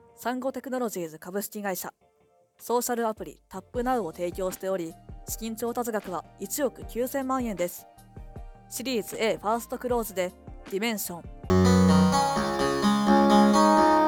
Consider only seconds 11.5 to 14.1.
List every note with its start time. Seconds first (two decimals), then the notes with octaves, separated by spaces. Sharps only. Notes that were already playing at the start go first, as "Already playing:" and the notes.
Already playing: F#2
11.65 B3
11.89 D#3
12.12 C#4
12.36 C#2
12.59 C#3
12.83 G#3
13.07 C#2 C#4
13.30 G#3
13.54 C#4 D#4
13.77 C#2